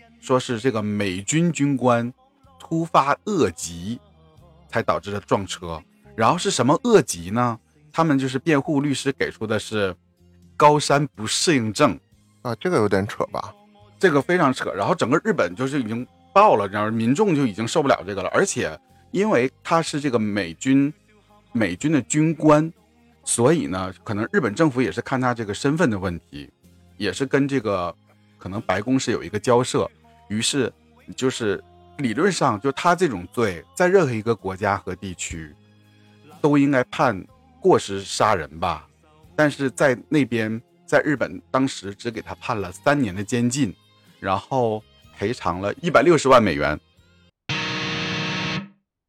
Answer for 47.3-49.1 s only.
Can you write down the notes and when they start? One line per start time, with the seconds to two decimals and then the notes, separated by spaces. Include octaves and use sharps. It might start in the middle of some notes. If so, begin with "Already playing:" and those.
47.50 D#3 F#3